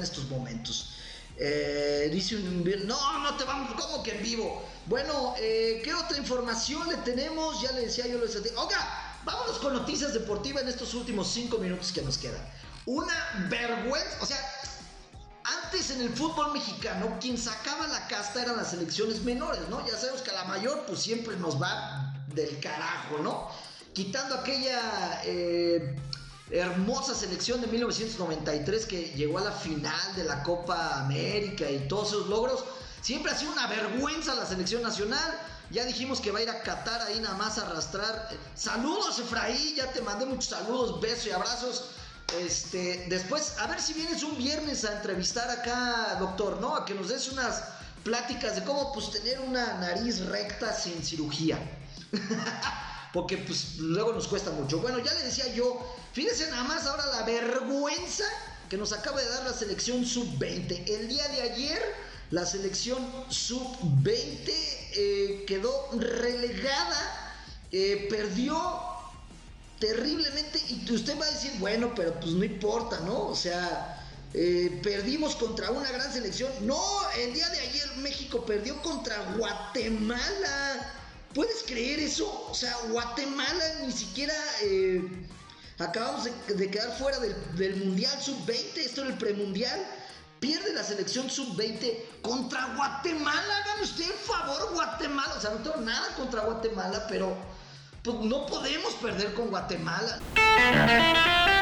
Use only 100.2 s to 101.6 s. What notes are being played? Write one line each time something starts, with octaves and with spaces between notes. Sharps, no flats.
A4
B3
D2
A#3
E4
E4
F4
G4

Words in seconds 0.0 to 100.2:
estos momentos. Eh, dice un. No, no te vamos. ¿Cómo que en vivo? Bueno, eh, ¿qué otra información le tenemos? Ya le decía yo lo de. Oiga, vámonos con noticias deportivas en estos últimos cinco minutos que nos quedan. Una vergüenza. O sea, antes en el fútbol mexicano, quien sacaba la casta eran las selecciones menores, ¿no? Ya sabemos que a la mayor, pues siempre nos va del carajo, ¿no? Quitando aquella eh, hermosa selección de 1993 que llegó a la final de la Copa América y todos esos logros, siempre ha sido una vergüenza la selección nacional. Ya dijimos que va a ir a Qatar ahí nada más a arrastrar. Saludos, Efraín, ya te mandé muchos saludos, besos y abrazos. Este, después, a ver si vienes un viernes a entrevistar acá, doctor, ¿no? A que nos des unas pláticas de cómo pues tener una nariz recta sin cirugía. Porque pues luego nos cuesta mucho. Bueno, ya le decía yo, fíjense nada más ahora la vergüenza que nos acaba de dar la selección sub-20. El día de ayer la selección sub-20 eh, quedó relegada, eh, perdió terriblemente y usted va a decir, bueno, pero pues no importa, ¿no? O sea, eh, perdimos contra una gran selección. No, el día de ayer México perdió contra Guatemala. ¿Puedes creer eso? O sea, Guatemala ni siquiera... acabamos de, quedar fuera del, del Mundial Sub-20, esto era el premundial. Pierde la selección sub-20 contra Guatemala. Hagan usted el favor, Guatemala. O sea, no tengo nada contra Guatemala, pero pues, no podemos perder con Guatemala,